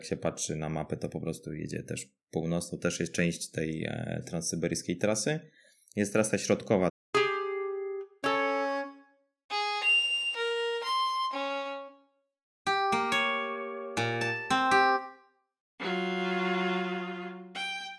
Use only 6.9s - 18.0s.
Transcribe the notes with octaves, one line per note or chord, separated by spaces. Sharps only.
G4 G#4
C#4 A4 C#5
G#4
F7
A#4
C6
C#4
G4
A#3
C#5
A#2
A5
C4
G4
F#3 F4
G5